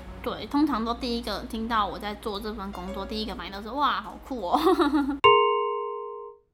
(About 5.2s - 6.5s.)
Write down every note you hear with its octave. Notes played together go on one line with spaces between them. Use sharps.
G#4 A#4 A#5 C6 C#7 F7